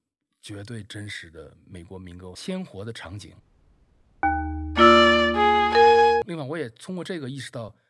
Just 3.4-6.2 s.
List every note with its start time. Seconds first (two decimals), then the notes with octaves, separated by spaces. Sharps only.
4.23 D#2
4.77 A#3 F4 D5 E6
5.36 G#4
5.75 A#4 G#5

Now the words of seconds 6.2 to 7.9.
另外，我也通过这个意识到，